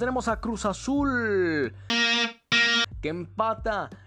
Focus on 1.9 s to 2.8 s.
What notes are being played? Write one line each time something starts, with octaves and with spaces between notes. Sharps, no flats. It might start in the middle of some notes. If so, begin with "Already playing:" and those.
Already playing: A#3
A#3